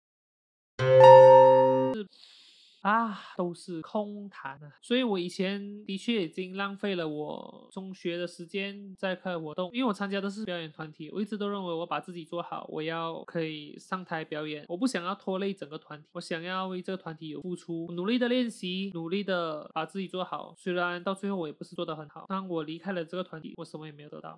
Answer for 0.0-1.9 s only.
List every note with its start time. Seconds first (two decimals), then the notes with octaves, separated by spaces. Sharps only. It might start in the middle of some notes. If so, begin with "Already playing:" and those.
0.79 C3
1.00 A5 A#5